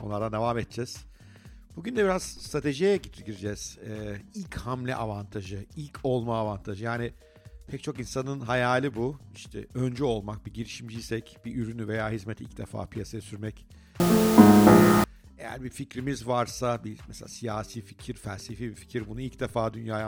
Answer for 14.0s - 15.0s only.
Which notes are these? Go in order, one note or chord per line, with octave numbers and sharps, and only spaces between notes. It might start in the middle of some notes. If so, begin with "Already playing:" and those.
Already playing: A#1 F3
A3
G#2
A#1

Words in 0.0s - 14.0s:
Onlara devam edeceğiz. Bugün de biraz stratejiye gireceğiz. Ee, ilk hamle avantajı, ilk olma avantajı. Yani pek çok insanın hayali bu. İşte önce olmak, bir girişimciysek bir ürünü veya hizmeti ilk defa piyasaya sürmek.